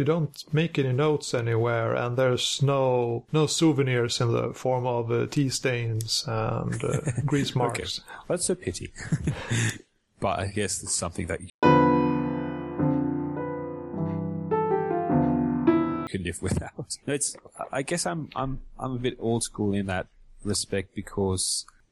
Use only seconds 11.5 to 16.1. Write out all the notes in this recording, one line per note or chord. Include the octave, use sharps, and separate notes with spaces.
E2 D3 F3 B4
F2 D3 F3
B4
G2 E3
A4
G4
F4
E2 D3 F3
E4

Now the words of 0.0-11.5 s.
don't make any notes anywhere, and there's no no souvenirs in the form of uh, tea stains and uh, grease marks. okay. That's a pity. but I guess it's something that you